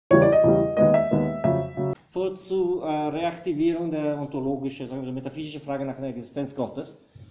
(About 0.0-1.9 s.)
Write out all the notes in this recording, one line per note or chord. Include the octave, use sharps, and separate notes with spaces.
E2 C#3 E3 G3 C#5
D5
D#5
E2 C#3 E3 G3
D#2 D#3 G#3 B3 D#5
E5
D#2 D#3 G#3 B3
F2 C#3 F#3 E5
C#3 F#3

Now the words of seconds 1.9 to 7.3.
führt zur äh, Reaktivierung der ontologischen, sagen wir metaphysischen Frage nach der Existenz Gottes.